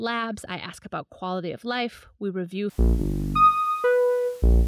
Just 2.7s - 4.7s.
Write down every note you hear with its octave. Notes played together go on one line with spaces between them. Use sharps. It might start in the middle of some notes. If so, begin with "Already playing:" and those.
A#1
G1
D#6
B4
A#1